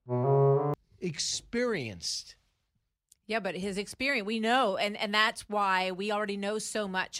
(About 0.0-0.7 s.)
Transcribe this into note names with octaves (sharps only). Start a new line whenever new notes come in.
B2
C#3
D3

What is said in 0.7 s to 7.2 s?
experienced. Yeah, but his experience, we know, and, and that's why we already know so much